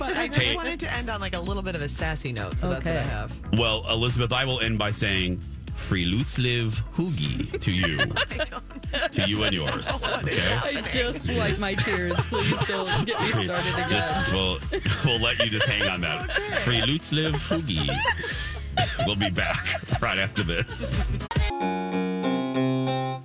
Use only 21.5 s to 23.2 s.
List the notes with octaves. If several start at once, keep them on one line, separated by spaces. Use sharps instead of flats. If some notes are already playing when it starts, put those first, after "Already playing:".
Already playing: C#4 F4
F#2
F#2
C3
C3
C4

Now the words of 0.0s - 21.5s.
But I just Hey. wanted to end on like a little bit of a sassy note, so that's what I have. Well, Elizabeth, I will end by saying free Lutz live hoogie to you. to you and yours. Okay? I just wipe my tears. Please don't get me started again. Just we'll, we'll let you just hang on that. Free Lutz live hoogie. we'll be back right after this.